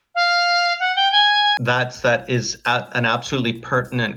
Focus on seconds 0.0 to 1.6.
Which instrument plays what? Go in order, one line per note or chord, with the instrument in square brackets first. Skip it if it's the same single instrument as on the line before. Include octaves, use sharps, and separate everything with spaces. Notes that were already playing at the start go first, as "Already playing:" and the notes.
[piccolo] F5
F#5
G5
G#5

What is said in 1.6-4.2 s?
that's that is a, an absolutely pertinent